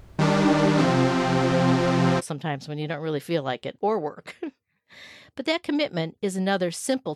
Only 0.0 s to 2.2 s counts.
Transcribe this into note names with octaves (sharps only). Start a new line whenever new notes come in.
D#3 G3 D4
C3 F3 C4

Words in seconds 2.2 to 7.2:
sometimes when you don't really feel like it or work. but that commitment is another simple